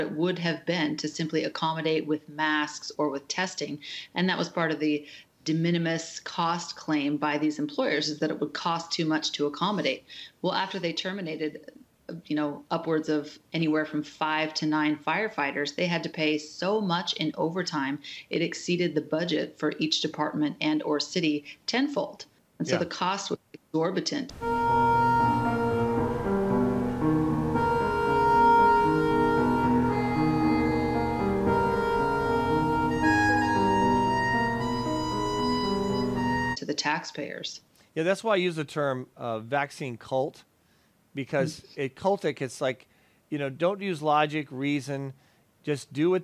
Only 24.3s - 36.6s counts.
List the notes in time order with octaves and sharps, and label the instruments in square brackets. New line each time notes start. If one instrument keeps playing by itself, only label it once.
[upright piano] E1 [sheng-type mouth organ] A#4
[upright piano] B2
E2
A#1
A#3
A#2
C#2
G3
B2
E1
D#3
D#2
[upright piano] C#2 [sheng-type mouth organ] A#4
[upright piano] G#3
C#3
E2
G#3
D#3
E1
B2
E2
[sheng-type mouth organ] A#4
[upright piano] E1 [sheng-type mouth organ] G#4
[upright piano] D#3
D#2
B2
A#3
G3
[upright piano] C#2 [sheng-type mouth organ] A#4
[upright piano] G#3
C#3
E1
D#3
E2
[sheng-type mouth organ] A#5
[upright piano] G#2 [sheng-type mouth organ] G#5
[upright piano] B3
[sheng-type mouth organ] G#5
A#5
[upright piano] G3
B2
E4
A#3
[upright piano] B2 [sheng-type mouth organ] B5
[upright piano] D#4
G#3
E2
G3
B2
[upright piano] E2 [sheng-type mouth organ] A#5